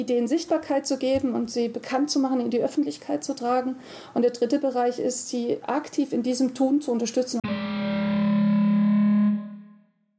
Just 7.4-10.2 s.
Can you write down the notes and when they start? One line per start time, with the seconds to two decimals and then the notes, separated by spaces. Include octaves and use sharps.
7.44 G#3 D5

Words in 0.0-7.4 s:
Ideen Sichtbarkeit zu geben und sie bekannt zu machen, in die Öffentlichkeit zu tragen. Und der dritte Bereich ist, sie aktiv in diesem Tun zu unterstützen.